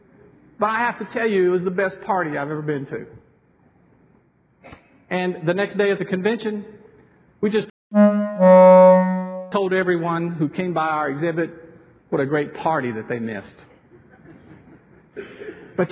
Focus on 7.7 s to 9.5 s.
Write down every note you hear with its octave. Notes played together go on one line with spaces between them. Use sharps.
G#3
F#3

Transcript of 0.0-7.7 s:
But I have to tell you, it was the best party I've ever been to. And the next day at the convention, we just